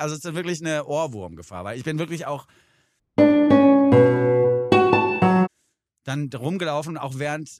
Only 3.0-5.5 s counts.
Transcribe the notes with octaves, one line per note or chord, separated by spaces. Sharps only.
D4
C#4
B2
F#4
A5
F#3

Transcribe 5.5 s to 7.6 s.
dann rumgelaufen, auch während,